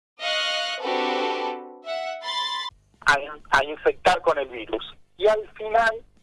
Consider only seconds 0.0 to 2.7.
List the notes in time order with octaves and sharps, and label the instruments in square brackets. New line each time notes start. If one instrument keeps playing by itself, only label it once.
[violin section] D#5 F5 C#6 F6 F#6
C4 D4 F#4 G4 A4 B4
E5 F#5
B5 C6 A6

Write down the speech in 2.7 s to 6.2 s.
a, a infectar con el virus. Y al final,